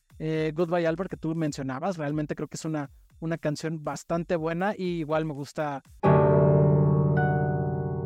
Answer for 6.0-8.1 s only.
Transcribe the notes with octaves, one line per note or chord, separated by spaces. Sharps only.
C2 F#2 D3 A3 G4 G#5
F#5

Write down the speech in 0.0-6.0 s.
eh, Goodbye Albert que tú mencionabas. Realmente creo que es una, una canción bastante buena y igual me gusta